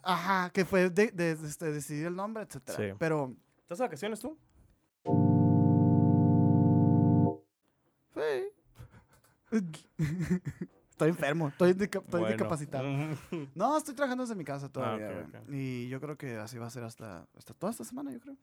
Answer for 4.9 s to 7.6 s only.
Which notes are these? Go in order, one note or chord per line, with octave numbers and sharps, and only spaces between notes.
G#2 C3 D#3 F3 A#3 D4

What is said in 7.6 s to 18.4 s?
sí. estoy enfermo, estoy, disca- estoy Bueno. discapacitado. No, estoy trabajando desde mi casa todavía, Ah. Y yo creo que así va a ser hasta, hasta toda esta semana, yo creo.